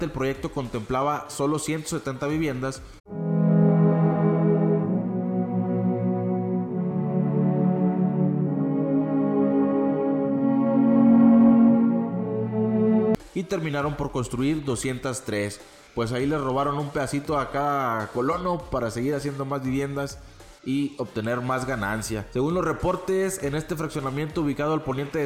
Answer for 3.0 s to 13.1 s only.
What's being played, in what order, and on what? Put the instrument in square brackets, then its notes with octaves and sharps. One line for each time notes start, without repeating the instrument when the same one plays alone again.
[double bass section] E3 G#3 C4
A#2 F#3 B3
D3 F#3 A3
D#3 G#3 C#4
C#3 F3 A#3 C#4
A#2 F#3 A3